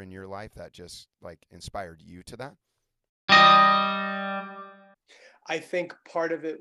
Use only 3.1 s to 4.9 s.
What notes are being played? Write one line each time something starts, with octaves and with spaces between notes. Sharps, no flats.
G3 D#5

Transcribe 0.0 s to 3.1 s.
in your life that just like inspired you to that?